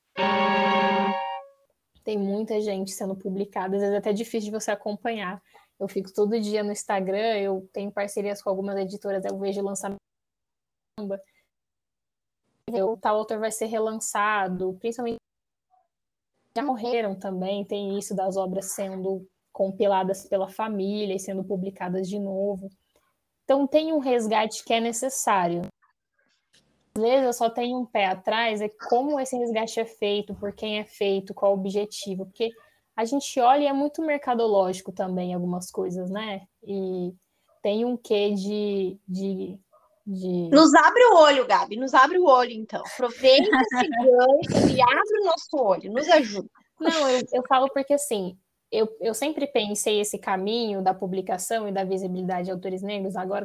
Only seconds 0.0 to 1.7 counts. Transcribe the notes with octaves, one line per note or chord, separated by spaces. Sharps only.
G3 G#3 C#5 G5 A#5 B5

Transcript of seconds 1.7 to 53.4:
tem muita gente sendo publicada, às vezes é até difícil de você acompanhar. Eu fico todo dia no Instagram, eu tenho parcerias com algumas editoras, eu vejo lançamento. O tal autor vai ser relançado, principalmente já morreram também, tem isso das obras sendo compiladas pela família e sendo publicadas de novo. Então tem um resgate que é necessário vezes eu só tenho um pé atrás é como esse resgate é feito, por quem é feito, qual o objetivo, porque a gente olha e é muito mercadológico também algumas coisas, né? E tem um quê de, de, de... Nos abre o olho, Gabi, nos abre o olho, então. Aproveita esse gancho e abre o nosso olho, nos ajuda. Não, eu, eu falo porque assim, eu, eu sempre pensei esse caminho da publicação e da visibilidade de autores negros, agora